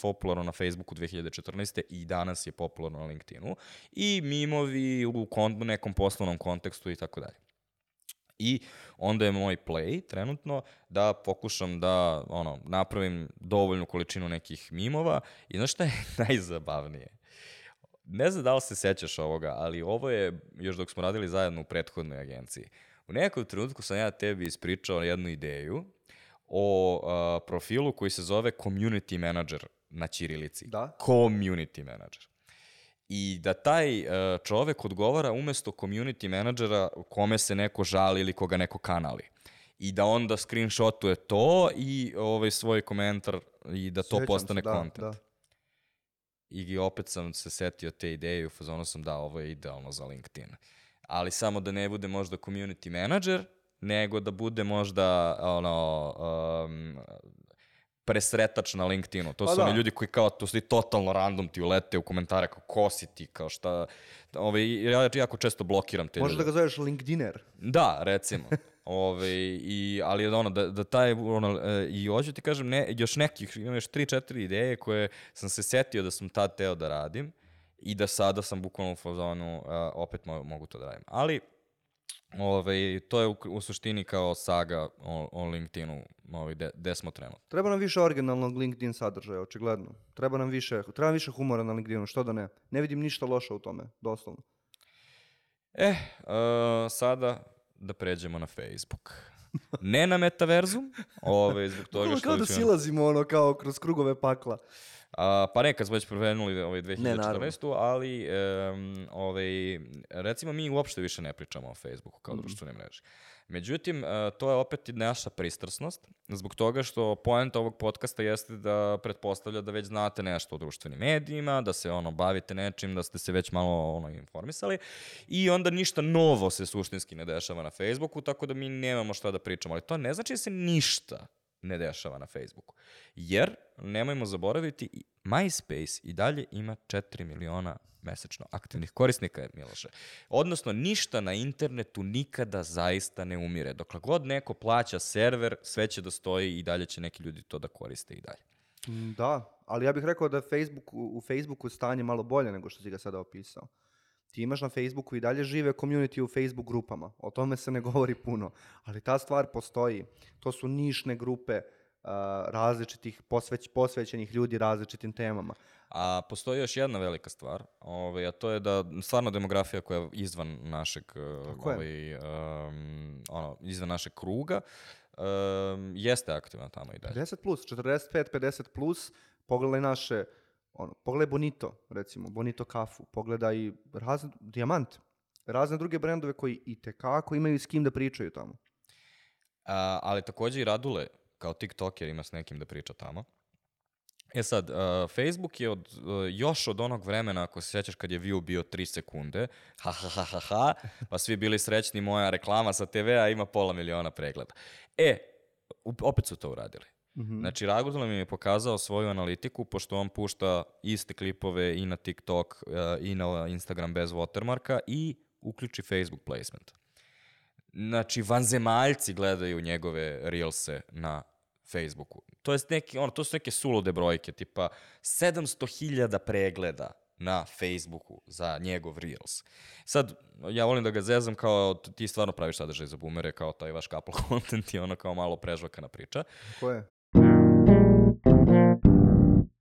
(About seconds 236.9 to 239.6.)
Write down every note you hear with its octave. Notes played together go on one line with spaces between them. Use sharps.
F#2 A#2 D#3
A#1 A#2 G3 G#3
F#1 E2 C3
G2 A#2 F3
D1 A#1 G2